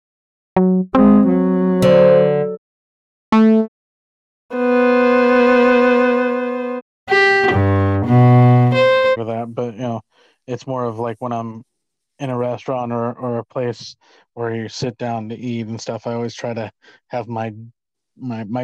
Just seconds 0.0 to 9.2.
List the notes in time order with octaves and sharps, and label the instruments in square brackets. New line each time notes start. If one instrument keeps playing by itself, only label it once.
[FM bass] F#3
[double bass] G#3 [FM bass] C4
[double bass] F#3
[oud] D3 [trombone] C5
[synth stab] A3
[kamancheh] B3 C5
[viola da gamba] G4
G2
B2
C5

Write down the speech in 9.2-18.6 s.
to that, but you know, it's more of like when I'm in a restaurant or, or a place where you sit down to eat and stuff. I always try to have my my my